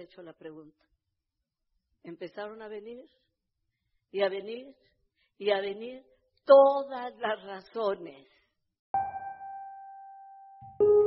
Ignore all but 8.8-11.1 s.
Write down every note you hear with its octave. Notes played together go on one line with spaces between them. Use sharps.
G5
G#4